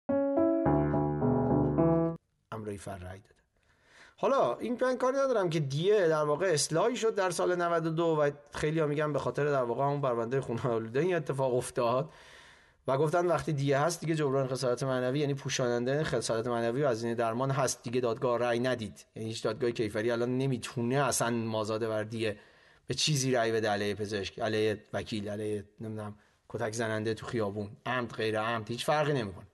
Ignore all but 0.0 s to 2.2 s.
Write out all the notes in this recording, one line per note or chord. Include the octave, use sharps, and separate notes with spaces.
C#4
E4
D2
D2
E1
D2
E3